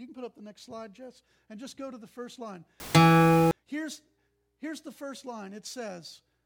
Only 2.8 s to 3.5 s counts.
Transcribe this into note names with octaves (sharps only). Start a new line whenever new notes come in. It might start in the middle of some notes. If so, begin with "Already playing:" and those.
E3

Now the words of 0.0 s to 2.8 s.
You can put up the next slide, Jess, and just go to the first line.